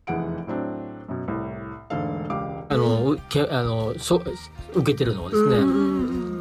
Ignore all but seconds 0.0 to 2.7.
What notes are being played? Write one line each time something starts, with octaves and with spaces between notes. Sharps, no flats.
F1 E2 E3 G#4 F#5 D7
A2 F#3 C4 D4
F#2 B2
C2 A2
E1 G#2 D3 A3 A4 F5
E1 C#2 G4 F5 D6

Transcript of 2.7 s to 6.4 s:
あのけあのそ受けてるのをですね、